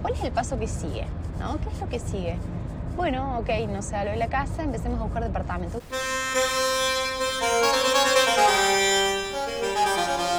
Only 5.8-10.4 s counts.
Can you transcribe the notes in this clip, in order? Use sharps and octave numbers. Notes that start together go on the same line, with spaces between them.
C4 C5
C4 C5
C4 C5
A#3 A#4
C#4 C#5
C4 C5
C4 C5
C#4 C#5
C4 C5
C4 C5
A#3 A#4
G#3 G#4
G3 G4
C#4
A#3
G3 G4
G#3 G#4
G3 G4
F3 F4
C#4
F3 F4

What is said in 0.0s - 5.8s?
¿Cuál es el paso que sigue? ¿No? ¿Qué es lo que sigue? Bueno, ok, no sé, lo de la casa, empecemos a buscar departamentos.